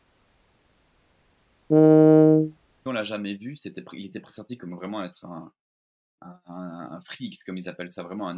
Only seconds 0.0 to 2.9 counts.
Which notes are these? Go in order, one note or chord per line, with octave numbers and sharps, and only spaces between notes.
D#3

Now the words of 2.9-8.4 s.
on l'a jamais vu. C'était, il était pressenti comme vraiment être un, un, un, freak, comme ils appellent ça, vraiment un